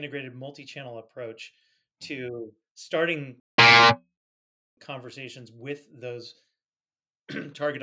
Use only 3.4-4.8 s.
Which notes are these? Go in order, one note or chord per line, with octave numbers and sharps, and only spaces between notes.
A#2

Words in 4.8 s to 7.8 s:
conversations with those target